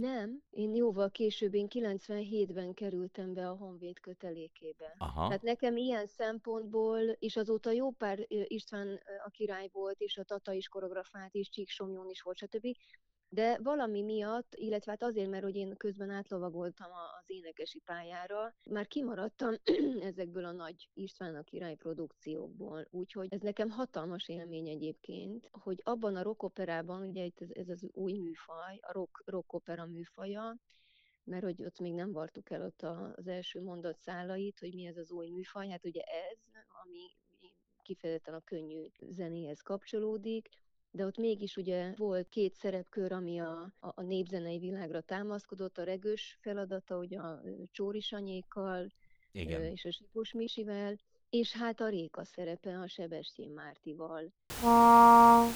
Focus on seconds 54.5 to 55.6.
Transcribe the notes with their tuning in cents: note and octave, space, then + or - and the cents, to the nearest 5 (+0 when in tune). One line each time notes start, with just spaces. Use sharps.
A#3 +5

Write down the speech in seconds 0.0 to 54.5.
Nem, én jóval később, én 97-ben kerültem be a Honvéd kötelékébe. Aha. Tehát nekem ilyen szempontból, és azóta jó pár István a király volt, és a Tata is koreografált, és Csíksomjón is volt, stb. De valami miatt, illetve hát azért, mert hogy én közben átlovagoltam az énekesi pályára, már kimaradtam ezekből a nagy István a király produkciókból. Úgyhogy ez nekem hatalmas élmény egyébként, hogy abban a rockoperában, ugye itt ez, ez az új műfaj, a rock, rockopera műfaja, mert hogy ott még nem vartuk el ott az első mondat szálait, hogy mi ez az új műfaj. Hát ugye ez, ami kifejezetten a könnyű zenéhez kapcsolódik, de ott mégis ugye volt két szerepkör, ami a, a, a népzenei világra támaszkodott, a regős feladata, ugye a Csóris anyékkal Igen. és a Sipos Misivel, és hát a Réka szerepe a Sebestyén Mártival.